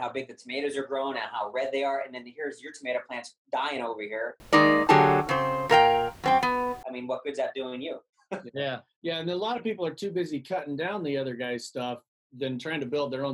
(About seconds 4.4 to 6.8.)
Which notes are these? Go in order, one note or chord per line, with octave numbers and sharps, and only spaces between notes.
D#3 G#3 A#3 D#4 D5
D3 F#3 A#3 G4 G#4 A5
C#3 C4 C5
A#2 A#4 F5 G5
F#2 C4 G5
B3